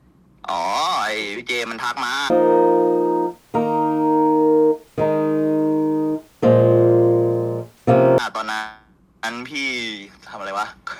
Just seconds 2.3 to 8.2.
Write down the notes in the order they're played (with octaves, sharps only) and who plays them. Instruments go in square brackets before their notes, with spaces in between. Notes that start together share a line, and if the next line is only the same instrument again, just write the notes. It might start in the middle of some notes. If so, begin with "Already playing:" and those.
Already playing: [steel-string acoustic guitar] F3 A#3 D#4 A#4
D#3 A#3 D#4 A#4
D#3 G#3 D#4
A#2 F3 G#3
C3 F3 A#3 C#4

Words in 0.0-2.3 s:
อ๋อไอ้พี่เจมันทักมา